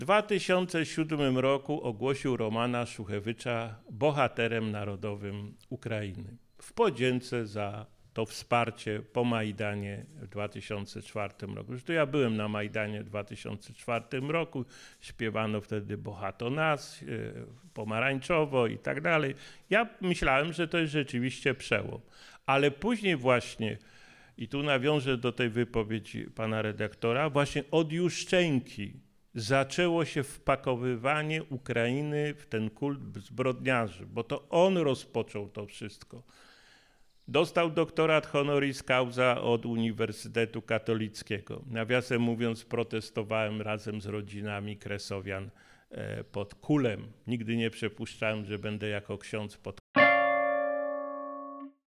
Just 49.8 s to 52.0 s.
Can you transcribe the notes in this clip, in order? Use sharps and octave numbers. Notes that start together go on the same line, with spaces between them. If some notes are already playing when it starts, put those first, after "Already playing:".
C#4 D5 F5